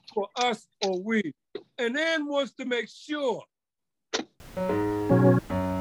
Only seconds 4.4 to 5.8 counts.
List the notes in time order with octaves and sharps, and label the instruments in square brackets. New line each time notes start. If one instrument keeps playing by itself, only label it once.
[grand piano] F#3
G#2 G#3
[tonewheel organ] B2 F#3 C#4
[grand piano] F#2 F#3